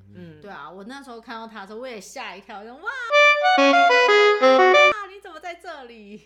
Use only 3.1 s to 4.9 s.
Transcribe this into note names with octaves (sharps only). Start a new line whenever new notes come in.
D5
F#5
C#4
F5
B4
G#4
C4
F#4
D5